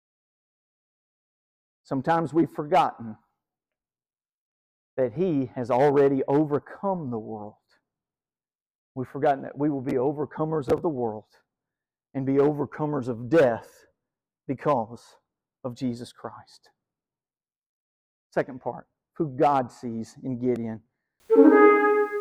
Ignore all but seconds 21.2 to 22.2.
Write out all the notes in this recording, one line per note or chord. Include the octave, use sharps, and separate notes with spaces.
A4
C#4
D#4
G#4